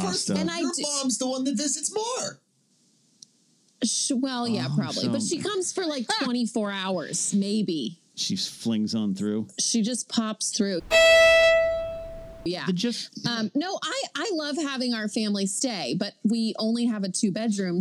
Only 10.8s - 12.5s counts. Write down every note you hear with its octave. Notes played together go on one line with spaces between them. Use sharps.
E5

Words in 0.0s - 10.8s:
First, pasta. of all, And I your do- mom's the one that visits more. Sh- Well, yeah, Oh, probably. so- But she comes for like 24 hours, maybe. She flings on through. She just pops through.